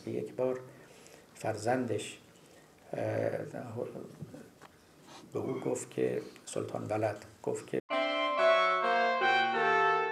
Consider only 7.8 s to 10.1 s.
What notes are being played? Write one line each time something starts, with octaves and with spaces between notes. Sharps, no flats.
C4 D4 E5 C6
F#3 E5 C#6
A#3 C5
A#2 F#4 G5
D#3 A#3 G4 A4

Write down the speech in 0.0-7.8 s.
که یک بار فرزندش به او گفت که سلطان ولد گفت که